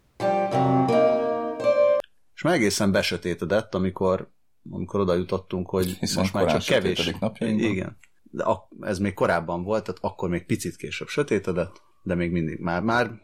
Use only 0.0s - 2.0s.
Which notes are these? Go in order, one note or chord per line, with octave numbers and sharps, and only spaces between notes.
F3 G3 G4
F2 C3 E3 F#3
A#3 D#4
C5 D5